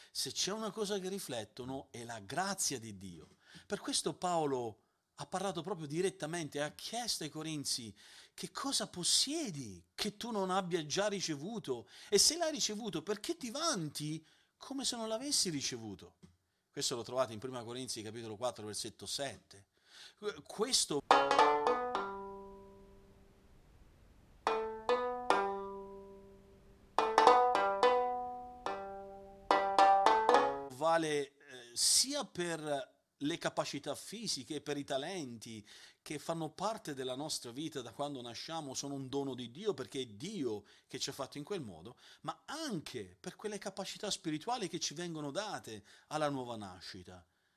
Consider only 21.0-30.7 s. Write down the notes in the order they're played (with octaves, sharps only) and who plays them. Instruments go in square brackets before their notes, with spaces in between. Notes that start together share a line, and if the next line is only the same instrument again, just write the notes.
[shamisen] C#3 C#4
C#4
D3 D4
B3
G3
A3
B3
G3
A3
A3
B3
G3
B3
G3
G3
G3
A3
B3
C#3 C#4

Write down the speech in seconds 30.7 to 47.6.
vale eh, sia per le capacità fisiche, per i talenti che fanno parte della nostra vita da quando nasciamo, sono un dono di Dio perché è Dio che ci ha fatto in quel modo, ma anche per quelle capacità spirituali che ci vengono date alla nuova nascita.